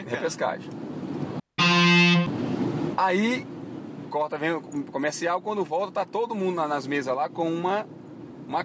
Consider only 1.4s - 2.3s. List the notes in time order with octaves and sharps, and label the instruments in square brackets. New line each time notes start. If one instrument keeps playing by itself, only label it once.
[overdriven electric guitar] F3 C5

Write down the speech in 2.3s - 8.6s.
Aí corta vem o comercial, quando volta tá todo mundo na- nas mesas lá com uma uma